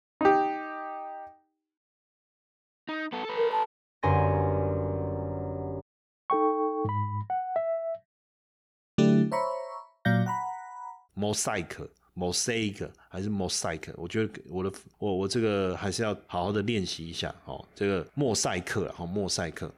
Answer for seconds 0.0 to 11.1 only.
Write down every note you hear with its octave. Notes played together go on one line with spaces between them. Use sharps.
D#4 G4
D#4
B3 A4
A4 B4
A#4
A5
G1 F#2 G#5 C6 A#6
D#4 A4 G5 C#6
G#2 B5
F#5
E5
D3 F#3 A3 D4 E4 G4
C5 C#5 E5 A#5 B5 C#6
A#2 F#3 D5 F5 G6 A#6
F#5 A#5 B5